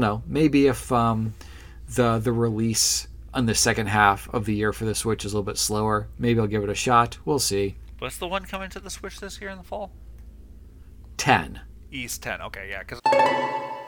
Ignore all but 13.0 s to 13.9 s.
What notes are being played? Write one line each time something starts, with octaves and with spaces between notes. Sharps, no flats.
A5
C#5
A5
B5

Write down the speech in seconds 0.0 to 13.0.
know. Maybe if um, the the release on the second half of the year for the Switch is a little bit slower, maybe I'll give it a shot. We'll see. What's the one coming to the Switch this year in the fall? 10. Ys 10. Okay, yeah, because